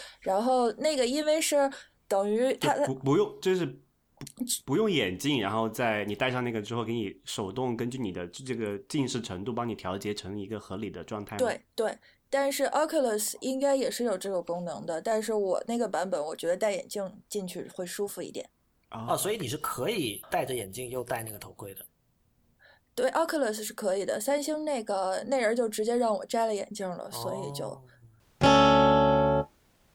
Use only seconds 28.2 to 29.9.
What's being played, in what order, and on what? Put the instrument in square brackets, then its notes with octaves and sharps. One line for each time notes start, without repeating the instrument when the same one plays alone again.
[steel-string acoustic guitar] D2 C#4 A4